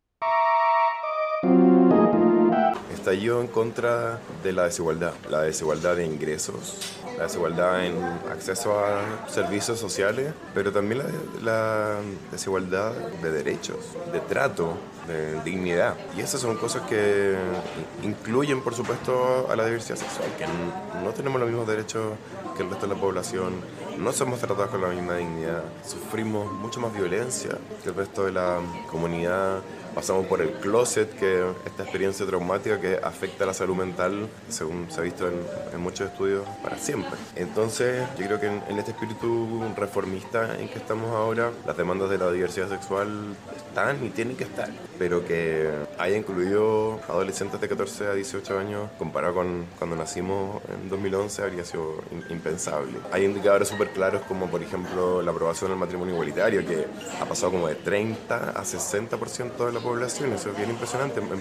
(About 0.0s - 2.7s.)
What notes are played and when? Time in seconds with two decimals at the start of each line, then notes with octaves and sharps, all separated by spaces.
0.22 E5 A#5 C#6 D6
1.03 D#5 D6
1.43 F#3 C4 F4
1.91 F3 A3 A#3 D#4 G#4 D#5
2.13 F3 A3 A#3 D#4 F4
2.52 E5 F#5 G5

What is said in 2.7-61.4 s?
estallido en contra de la desigualdad, la desigualdad de ingresos, la desigualdad en acceso a servicios sociales, pero también la, desigualdad de derechos, de trato, de dignidad. Y esas son cosas que incluyen, por supuesto, a la diversidad sexual, que no tenemos los mismos derechos que el resto de la población, no somos tratados con la misma dignidad, sufrimos mucho más violencia que el resto de la comunidad pasamos por el closet, que esta experiencia traumática que afecta a la salud mental, según se ha visto en, muchos estudios, para siempre. Entonces, yo creo que en, este espíritu reformista en que estamos ahora, las demandas de la diversidad sexual están y tienen que estar, pero que haya incluido adolescentes de 14 a 18 años, comparado con cuando nacimos en 2011, habría sido impensable. Hay indicadores súper claros como, por ejemplo, la aprobación del matrimonio igualitario, que ha pasado como de 30 a 60% de la población, eso es bien impresionante en,